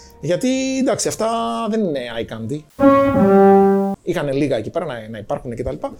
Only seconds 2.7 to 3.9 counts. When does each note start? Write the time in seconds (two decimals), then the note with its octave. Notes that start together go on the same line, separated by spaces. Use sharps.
2.80 C#4
3.17 G3